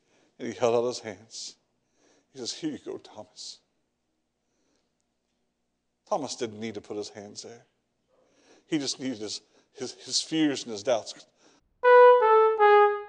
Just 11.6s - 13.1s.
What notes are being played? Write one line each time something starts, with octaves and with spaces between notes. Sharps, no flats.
B4
A4
G#4